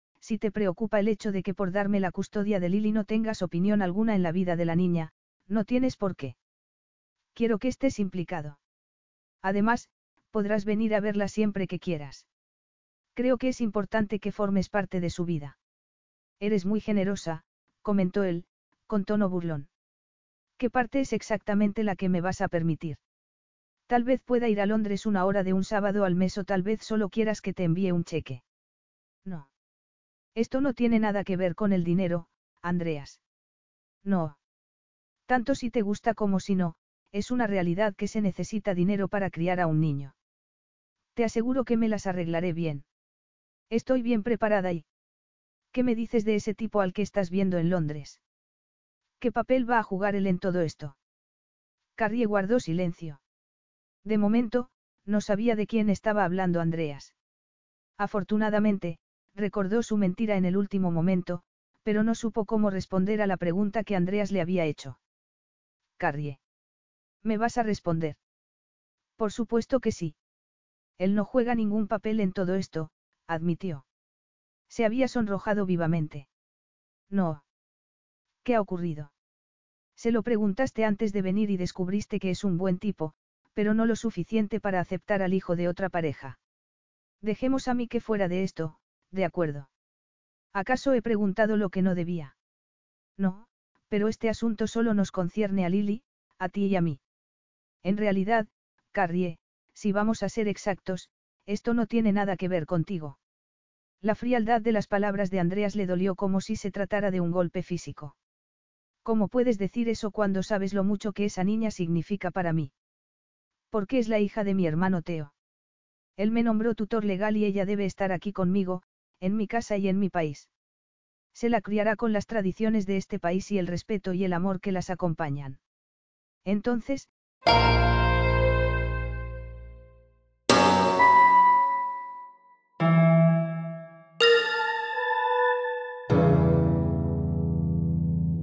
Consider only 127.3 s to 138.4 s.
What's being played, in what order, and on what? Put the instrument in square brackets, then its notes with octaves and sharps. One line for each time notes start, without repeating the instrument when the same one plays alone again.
[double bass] A#1 [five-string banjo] A#4 F5 [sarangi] C5
[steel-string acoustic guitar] F#2
[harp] B5
E3
[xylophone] A#4 F6 A#6 [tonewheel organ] A5
[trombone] B4
[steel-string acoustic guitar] E2 G2 C#3 E3